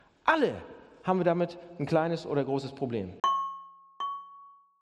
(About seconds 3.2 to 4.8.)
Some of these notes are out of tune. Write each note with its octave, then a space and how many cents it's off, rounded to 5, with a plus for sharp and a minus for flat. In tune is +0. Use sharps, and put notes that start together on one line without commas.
C#6 -30
C#6 +15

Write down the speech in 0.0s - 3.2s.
Alle haben wir damit ein kleines oder großes Problem.